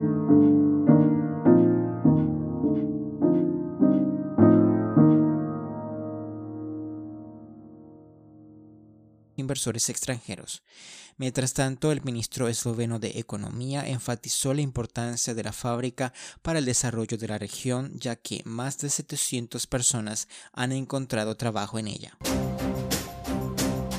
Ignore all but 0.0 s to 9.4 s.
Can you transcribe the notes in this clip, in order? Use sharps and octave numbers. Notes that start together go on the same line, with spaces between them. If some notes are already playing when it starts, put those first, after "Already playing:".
Already playing: G2 D#3 A3
G2 D3 A3
D#3 A#3 D4
A#2 F3 C4 D#4
F2 D#3 A#3
D3 A3 D#4
D3 F3 C4 D#4
D3 G3 C4 D#4
A2 F3 C4 D#4
D#3 A#3 D#4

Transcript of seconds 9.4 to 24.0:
inversores extranjeros. Mientras tanto, el ministro esloveno de Economía enfatizó la importancia de la fábrica para el desarrollo de la región, ya que más de 700 personas han encontrado trabajo en ella.